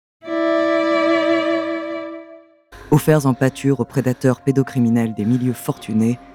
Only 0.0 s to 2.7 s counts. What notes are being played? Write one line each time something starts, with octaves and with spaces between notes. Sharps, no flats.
E4 D5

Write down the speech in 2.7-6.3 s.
offerts en pâture aux prédateurs pédocriminels des milieux fortunés